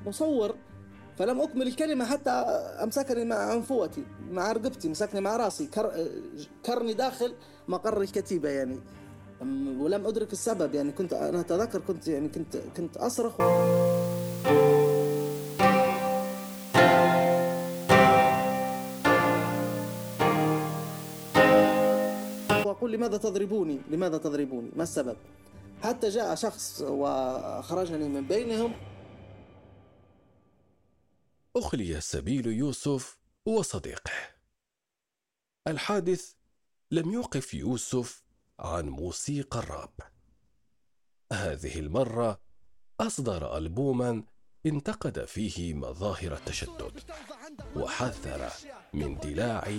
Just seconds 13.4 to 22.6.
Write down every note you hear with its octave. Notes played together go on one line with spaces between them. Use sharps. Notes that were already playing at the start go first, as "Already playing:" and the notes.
Already playing: A#2 F3 A#3 F4
D3 G3 C4
G3 C4 G4
C3 F3 C4 F4
C3 G3 C4 G4
A#2 F3 G#3 D4 F4
D#3 G3 A#3 F4 G#4
G#3 C4 D#4
G#3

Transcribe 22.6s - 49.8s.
وأقول لماذا تضربوني؟ لماذا تضربوني؟ ما السبب؟ حتى جاء شخص وأخرجني من بينهم. أخلي سبيل يوسف وصديقه. الحادث لم يوقف يوسف عن موسيقى الراب. هذه المرة أصدر ألبوما انتقد فيه مظاهر التشدد وحذر من دلاع